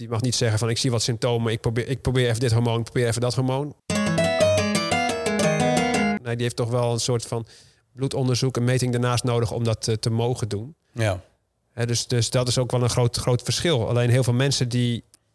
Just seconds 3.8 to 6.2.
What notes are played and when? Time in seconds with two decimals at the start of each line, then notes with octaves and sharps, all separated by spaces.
3.90 G#3
3.95 C#5
4.06 E3
4.18 E5
4.24 B3
4.40 G2 D#5
4.57 G#3 D5
4.75 E3 D5
4.91 B3 F5
5.09 D#2 E5
5.26 G#3
5.39 D5
5.43 D#3 D#5
5.60 B3
5.77 D#2 F5
5.94 G#3 F5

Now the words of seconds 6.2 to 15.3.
Nee, die heeft toch wel een soort van bloedonderzoek, een meting daarnaast nodig om dat te, te mogen doen. Ja. dus, dus dat is ook wel een groot, groot verschil. Alleen heel veel mensen die